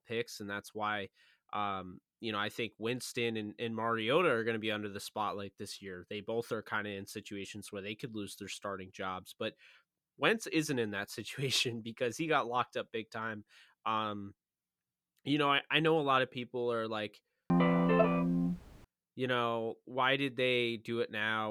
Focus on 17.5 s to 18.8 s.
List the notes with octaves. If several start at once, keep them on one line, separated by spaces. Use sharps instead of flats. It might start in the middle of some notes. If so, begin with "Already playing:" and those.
Already playing: F3 C4
B4 D5
A4 C5
E5
B4 D5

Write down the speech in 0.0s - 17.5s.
picks. And that's why, um, you know, I think Winston and, and Mariota are going to be under the spotlight this year. They both are kind of in situations where they could lose their starting jobs. But Wentz isn't in that situation because he got locked up big time. Um, you know, I, I know a lot of people are like,